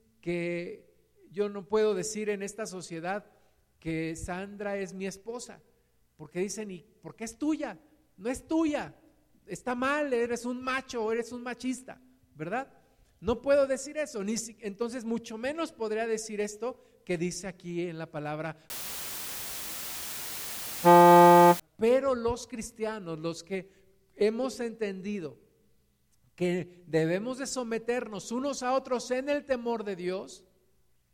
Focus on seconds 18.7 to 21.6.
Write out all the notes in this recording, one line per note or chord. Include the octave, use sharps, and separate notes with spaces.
F3